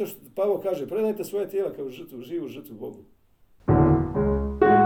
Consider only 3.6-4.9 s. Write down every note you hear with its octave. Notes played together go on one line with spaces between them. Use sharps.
F#1 E2 D3 F#3
C#2 C#3 G#3
A2 G#3 F#4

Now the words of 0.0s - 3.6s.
što Pavo kaže, predajte svoje tijela kao žrtvu, živu žrtvu Bogu.